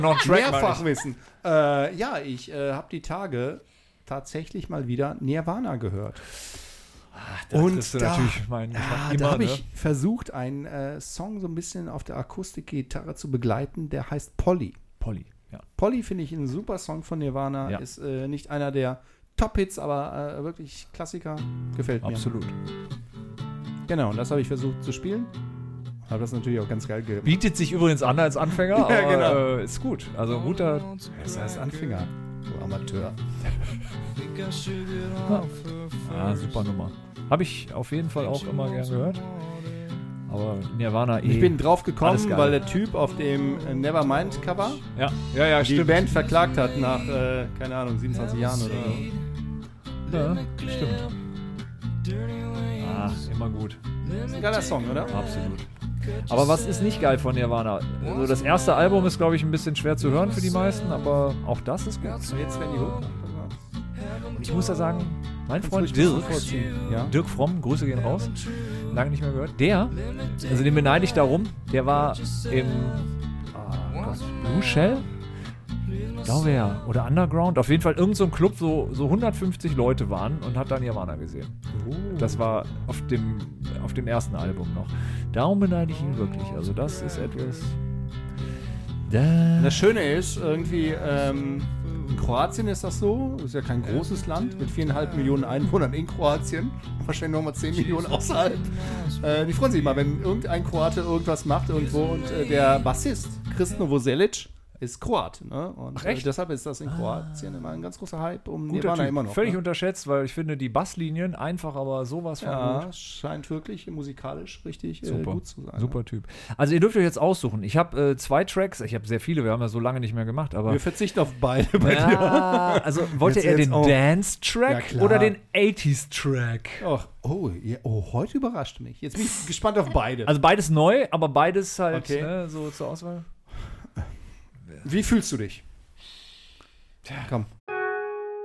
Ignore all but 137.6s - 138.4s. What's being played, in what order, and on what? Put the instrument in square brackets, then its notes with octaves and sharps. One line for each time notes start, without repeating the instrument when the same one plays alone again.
[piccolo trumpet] F#4 [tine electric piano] G#4 G#5